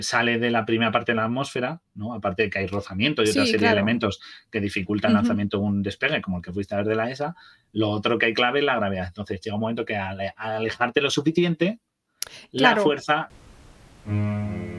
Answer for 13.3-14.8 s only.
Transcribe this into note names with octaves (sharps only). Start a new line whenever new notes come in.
G#2
F2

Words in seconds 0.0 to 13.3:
sale de la primera parte de la atmósfera, ¿no? aparte de que hay rozamiento y otra Sí, serie claro. de elementos que dificultan el lanzamiento de un despegue, como el que fuiste a ver de la ESA, lo otro que hay clave es la gravedad. Entonces llega un momento que al, al alejarte lo suficiente, la fuerza